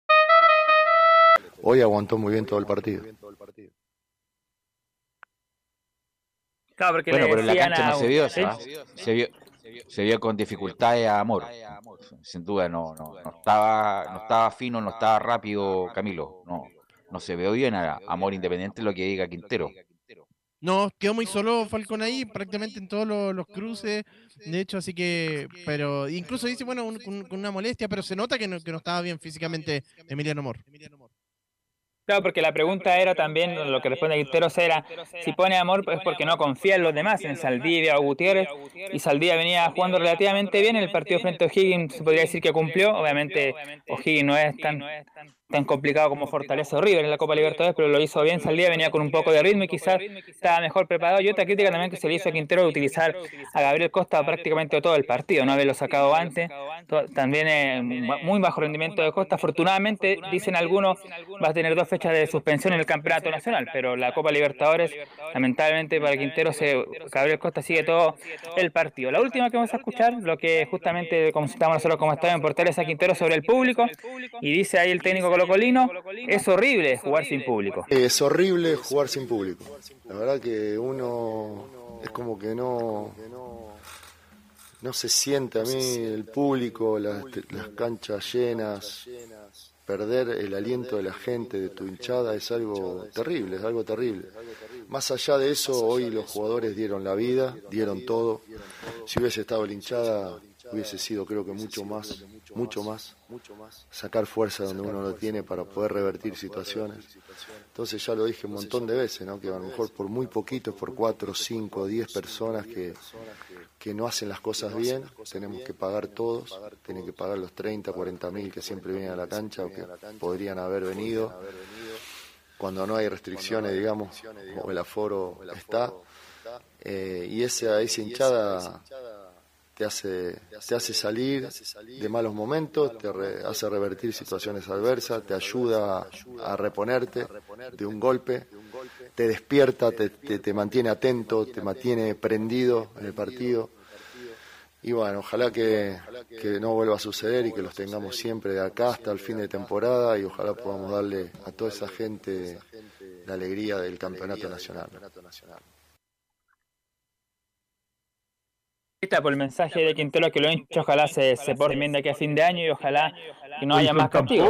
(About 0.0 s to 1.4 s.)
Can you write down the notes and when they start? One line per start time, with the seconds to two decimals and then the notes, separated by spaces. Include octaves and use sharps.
0.09 D#5
0.29 E5
0.41 E5
0.48 D#5
0.68 D#5
0.86 E5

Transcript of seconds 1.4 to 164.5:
hoy aguantó muy bien todo el partido. bueno, pero en la cancha no se vio, se vio, se vio con dificultades a Amor. Sin duda, no, no, no, estaba, no estaba fino, no estaba rápido Camilo. No, no se vio bien a Amor Independiente lo que diga Quintero. No, quedó muy solo Falcón ahí, prácticamente en todos los, cruces. De hecho, así que. Pero incluso dice, bueno, con, una molestia, pero se nota que no, que no estaba bien físicamente Emiliano Amor. Claro, porque la pregunta era también, lo que responde Quinteros era, si pone amor es porque no confía en los demás, en Saldivia o Gutiérrez, y Saldivia venía jugando relativamente bien en el partido frente a O'Higgins, se podría decir que cumplió, obviamente O'Higgins no es tan tan complicado como Fortaleza o River en la Copa Libertadores, pero lo hizo bien Saldía, venía con un poco de ritmo y quizás estaba mejor preparado. Y otra crítica también que se le hizo a Quintero de utilizar a Gabriel Costa prácticamente todo el partido, no haberlo sacado antes. También eh, muy bajo rendimiento de Costa. Afortunadamente, dicen algunos, va a tener dos fechas de suspensión en el Campeonato Nacional, pero la Copa Libertadores, lamentablemente para Quintero, se, Gabriel Costa sigue todo el partido. La última que vamos a escuchar, lo que justamente como estamos nosotros como estaba en Portales a Quintero sobre el público, y dice ahí el técnico Colocolino, es horrible jugar sin público. Es horrible jugar sin público. La verdad que uno es como que no no se siente a mí el público, las, las canchas llenas, perder el aliento de la gente, de tu hinchada, es algo terrible, es algo terrible. Más allá de eso, hoy los jugadores dieron la vida, dieron todo. Si hubiese estado la hinchada, hubiese sido creo que mucho más, mucho más, sacar fuerza donde uno lo tiene para poder revertir situaciones. Entonces ya lo dije un montón de veces, ¿no? que a lo mejor por muy poquitos, por cuatro, cinco, diez personas que, que no hacen las cosas bien, tenemos que pagar todos, tienen que pagar los 30, 40 mil que siempre vienen a la cancha o que podrían haber venido. Cuando no hay restricciones, digamos, o el aforo está. Eh, y esa, esa hinchada te hace, te hace salir de malos momentos, te hace revertir situaciones adversas, te ayuda a reponerte de un golpe, te despierta, te, te, mantiene atento, te mantiene prendido en el partido. Y bueno, ojalá que, que, no vuelva a suceder y que los tengamos siempre de acá hasta el fin de temporada y ojalá podamos darle a toda esa gente la alegría del campeonato nacional. Está por el mensaje de Quintero que lo han hecho, ojalá se, se porte bien de aquí a fin de año y ojalá que no haya más castigos.